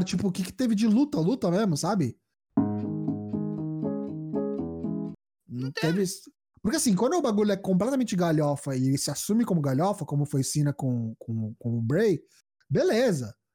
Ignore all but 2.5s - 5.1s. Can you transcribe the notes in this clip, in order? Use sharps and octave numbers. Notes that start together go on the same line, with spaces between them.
G#2
D#3 G#3
G#2
D#3 G#3
D#3
G#3 C#4 G#4 C#5
D#3
G#3 C#4 G#4 C#5
E2
C#3 E3 G#3